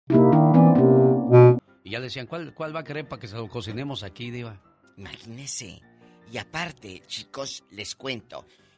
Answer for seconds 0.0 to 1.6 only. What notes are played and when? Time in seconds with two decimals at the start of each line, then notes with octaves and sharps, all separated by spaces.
0.10 C3 A#3 D#4 E4
0.32 D#3 D4 E4
0.54 E3 B3 C4 D5
0.75 C3 A#3 C#4
1.30 B2